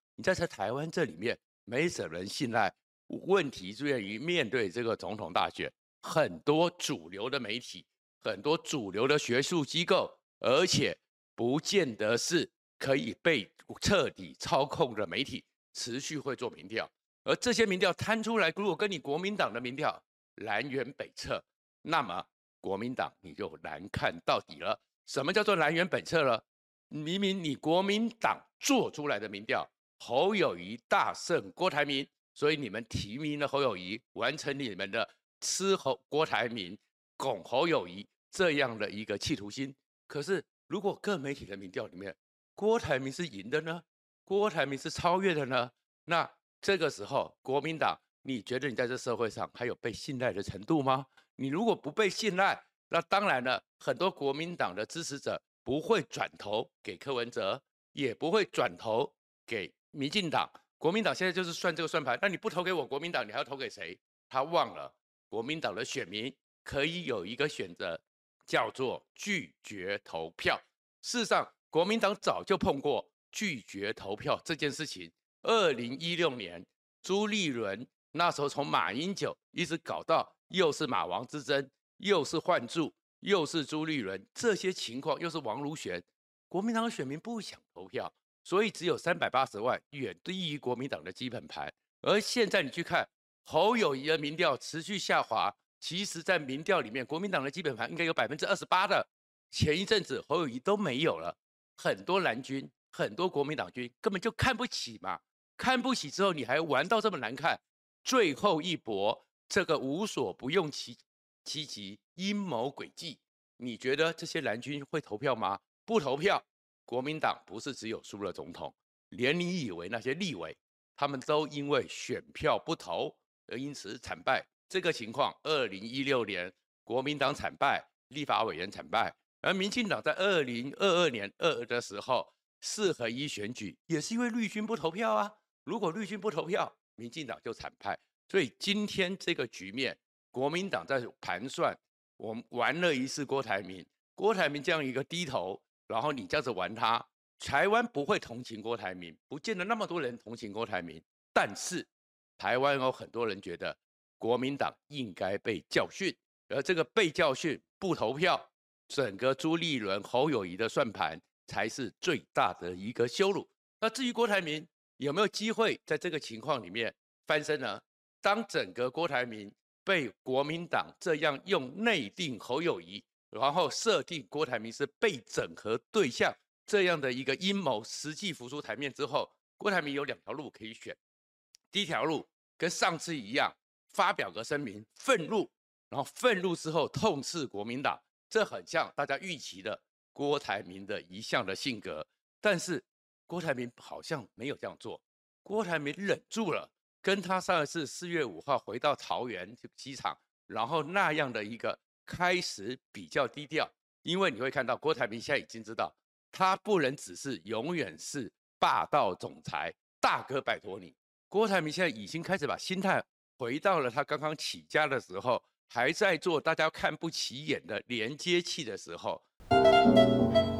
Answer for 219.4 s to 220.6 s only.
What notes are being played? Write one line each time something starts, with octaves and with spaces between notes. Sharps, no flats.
C2 F5
E5
F5
B2 G#3 C#4
E5
F#1
E5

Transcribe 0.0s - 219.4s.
你在这台湾这里面没什么人信赖，问题就在于面对这个总统大选，很多主流的媒体，很多主流的学术机构，而且不见得是可以被彻底操控的媒体，持续会做民调，而这些民调摊出来，如果跟你国民党的民调南辕北辙，那么国民党你就难看到底了。什么叫做南辕北辙了？明明你国民党做出来的民调。侯友谊大胜郭台铭，所以你们提名了侯友谊，完成你们的吃侯郭台铭、拱侯友谊这样的一个企图心。可是，如果各媒体的民调里面，郭台铭是赢的呢？郭台铭是超越的呢？那这个时候，国民党，你觉得你在这社会上还有被信赖的程度吗？你如果不被信赖，那当然了，很多国民党的支持者不会转头给柯文哲，也不会转头给。民进党、国民党现在就是算这个算盘，那你不投给我国民党，你还要投给谁？他忘了国民党的选民可以有一个选择，叫做拒绝投票。事实上，国民党早就碰过拒绝投票这件事情。二零一六年，朱立伦那时候从马英九一直搞到又是马王之争，又是换柱，又是朱立伦，这些情况又是王如玄，国民党的选民不想投票，所以只有三百八十万，远低于国民党的基本盘。而现在你去看侯友宜的民调持续下滑，其实，在民调里面，国民党的基本盘应该有百分之二十八的。前一阵子侯友宜都没有了，很多蓝军、很多国民党军根本就看不起嘛。看不起之后，你还玩到这么难看，最后一搏，这个无所不用其七级阴谋诡计，你觉得这些蓝军会投票吗？不投票，国民党不是只有输了总统，连你以为那些立委，他们都因为选票不投而因此惨败。这个情况，二零一六年国民党惨败，立法委员惨败，而民进党在二零二二年二二的时候四合一选举，也是因为绿军不投票啊。如果绿军不投票，民进党就惨败。所以今天这个局面，国民党在盘算，我们玩了一次郭台铭，郭台铭这样一个低头，然后你这样子玩他，台湾不会同情郭台铭，不见得那么多人同情郭台铭。但是台湾有很多人觉得国民党应该被教训，而这个被教训不投票，整个朱立伦、侯友宜的算盘才是最大的一个羞辱。那至于郭台铭，有没有机会在这个情况里面翻身呢？当整个郭台铭被国民党这样用内定侯友谊，然后设定郭台铭是被整合对象这样的一个阴谋实际浮出台面之后，郭台铭有两条路可以选。第一条路跟上次一样，发表个声明愤怒，然后愤怒之后痛斥国民党，这很像大家预期的郭台铭的一向的性格，但是。郭台铭好像没有这样做，郭台铭忍住了，跟他上一次四月五号回到桃园机场，然后那样的一个开始比较低调，因为你会看到郭台铭现在已经知道，他不能只是永远是霸道总裁，大哥拜托你。郭台铭现在已经开始把心态回到了他刚刚起家的时候，还在做大家看不起眼的连接器的时候，